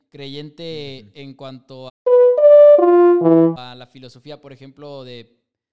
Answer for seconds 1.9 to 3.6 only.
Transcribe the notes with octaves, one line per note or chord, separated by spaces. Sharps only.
B4
D5
F4
E3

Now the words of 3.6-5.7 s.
a la filosofía, por ejemplo, de